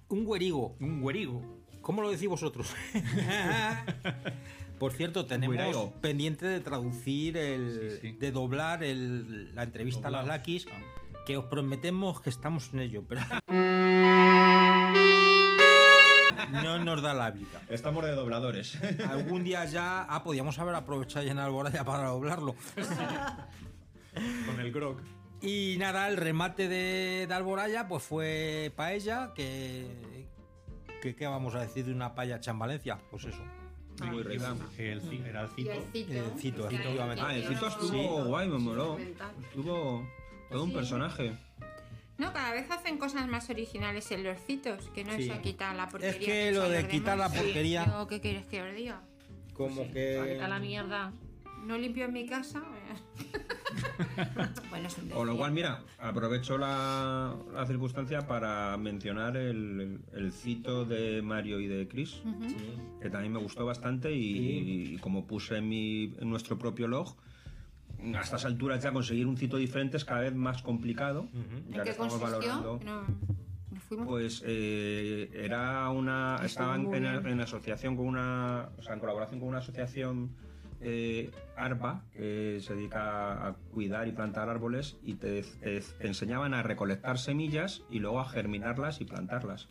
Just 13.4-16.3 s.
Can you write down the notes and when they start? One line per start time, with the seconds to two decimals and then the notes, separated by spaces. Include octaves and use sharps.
13.50 F#3
14.03 B5
14.94 G4
15.59 G#4 C#5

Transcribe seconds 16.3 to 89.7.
no nos da la vida. Estamos de dobladores. Algún día ya, ah, podíamos haber aprovechado ya en Alboraya para doblarlo. Con el grog. Y nada, el remate de, de Alboraya pues fue paella, que, que ¿qué vamos a decir de una paella hecha en Valencia? Pues eso. Muy rica. El, era el cito. el cito. El cito, que- efectivamente. Ah, el que Cito no- estuvo guay, me moló. Estuvo todo un personaje. No, cada vez hacen cosas más originales en los citos, que no Sí. es a quitar la porquería. Es que lo son de quitar la porquería- ¿Qué quieres que os diga? Como Ahí que... está la mierda. No limpio en mi casa. bueno, es un Con lo cual, mira, aprovecho la, la circunstancia para mencionar el, el cito de Mario y de Chris, que también me gustó bastante y, y como puse en, mi, en nuestro propio log, a estas alturas ya conseguir un cito diferente es cada vez más complicado. ¿En ya que qué estamos valorando. No, no fuimos. Pues eh, era una. Estaban en, en asociación con una. O sea, en colaboración con una asociación eh, ARBA que se dedica a cuidar y plantar árboles y te, te- te enseñaban a recolectar semillas y luego a germinarlas y plantarlas.